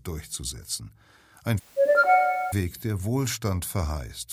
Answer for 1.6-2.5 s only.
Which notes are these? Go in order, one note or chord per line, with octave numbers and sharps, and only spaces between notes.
C#5
D5
F6
F#5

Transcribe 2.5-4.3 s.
Weg, der Wohlstand verheißt,